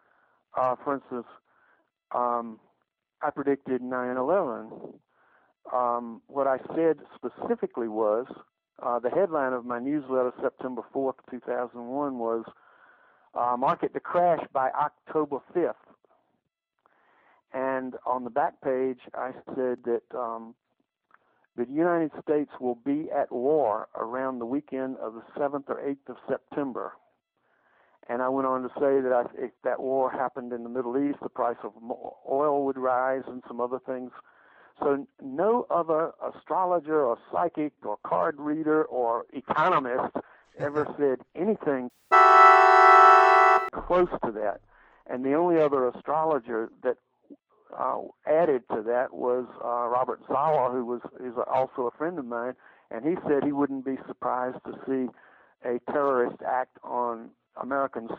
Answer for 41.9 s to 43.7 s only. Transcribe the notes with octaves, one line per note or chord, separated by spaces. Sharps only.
F#4 G4 A4 E5 B5 E6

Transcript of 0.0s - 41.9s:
Uh, for instance, um, I predicted 9 11. Um, what I said specifically was uh, the headline of my newsletter, September 4th, 2001, was uh, Market to Crash by October 5th. And on the back page, I said that um, the United States will be at war around the weekend of the 7th or 8th of September. And I went on to say that I, if that war happened in the Middle East, the price of oil would rise and some other things. So no other astrologer or psychic or card reader or economist ever said anything